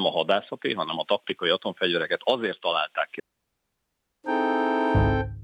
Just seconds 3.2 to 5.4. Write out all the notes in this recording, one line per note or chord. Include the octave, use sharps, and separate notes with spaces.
C4 D#4 E4 G#4 A4 G5
G#1 C#2 G#2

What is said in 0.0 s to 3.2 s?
a hadászati, hanem a taktikai atomfegyvereket azért találták ki